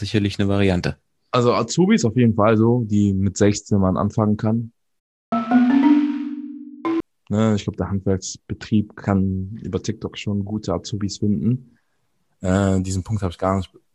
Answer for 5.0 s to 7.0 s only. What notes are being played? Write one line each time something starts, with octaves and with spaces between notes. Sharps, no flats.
A#3
B3
C#4
D4
E4